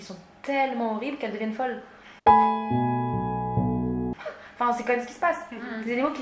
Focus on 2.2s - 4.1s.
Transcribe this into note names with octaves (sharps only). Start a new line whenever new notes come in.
A3 G#5 B5
B2
B1
B1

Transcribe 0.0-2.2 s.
sont tellement horribles qu'elles deviennent folles.